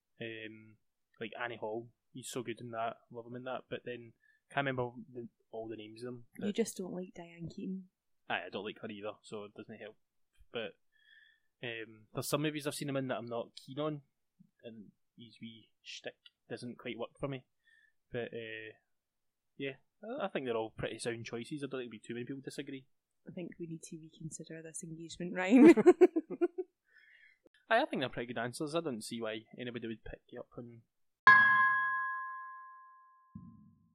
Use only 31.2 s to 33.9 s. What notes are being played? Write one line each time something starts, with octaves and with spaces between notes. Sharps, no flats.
C6 G#6